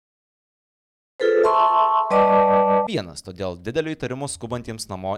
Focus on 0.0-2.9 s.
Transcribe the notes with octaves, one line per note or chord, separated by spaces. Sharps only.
F4 G#4 A4 B4 C5
E5 A5 C6 C#6 E6
G3 B4 D5 D#5 A5 D6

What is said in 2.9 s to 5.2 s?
vienas, todėl didelio įtarimo skubantiems namo